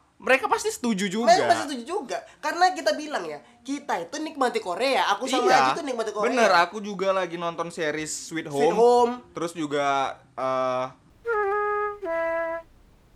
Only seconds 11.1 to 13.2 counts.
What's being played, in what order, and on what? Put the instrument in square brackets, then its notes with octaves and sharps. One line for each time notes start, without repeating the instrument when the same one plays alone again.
[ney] A#4
G#4
G4
G#4
G4
E4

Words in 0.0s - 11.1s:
mereka pasti setuju juga Mereka pasti setuju juga karena kita bilang ya kita itu nikmati Korea. Aku sama iya Aji tuh nikmati Korea. bener aku juga lagi nonton series Sweet Home, Sweet Home. terus juga eh,